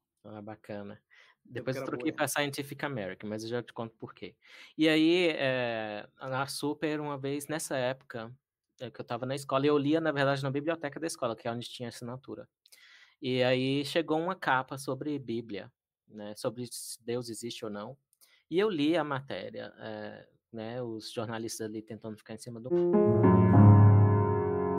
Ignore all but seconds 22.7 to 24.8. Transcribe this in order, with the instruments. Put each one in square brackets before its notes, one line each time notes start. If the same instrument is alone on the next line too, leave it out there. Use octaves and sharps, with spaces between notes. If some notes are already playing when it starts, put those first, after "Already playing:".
Already playing: [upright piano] F3
G#3
[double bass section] A2
[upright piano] F#2
[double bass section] G#2 [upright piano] C#3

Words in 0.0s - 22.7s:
Ah, bacana. Depois eu troquei para Scientific American, mas eu já te conto por quê. E aí, é, a Super, uma vez, nessa época, é, que eu estava na escola, eu lia, na verdade, na biblioteca da escola, que é onde tinha assinatura. E aí chegou uma capa sobre Bíblia, né, sobre se Deus existe ou não. E eu li a matéria, é, né, os jornalistas ali tentando ficar em cima do